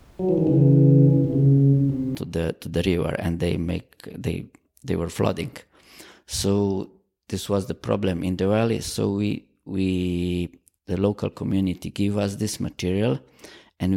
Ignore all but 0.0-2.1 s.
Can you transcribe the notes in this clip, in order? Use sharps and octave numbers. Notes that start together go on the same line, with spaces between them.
F#3
E3
D#3
C#3 E3
C3
C#3
C3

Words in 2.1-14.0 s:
to the to the river, and they make they they were flooding. So this was the problem in the valley. So we we the local community give us this material and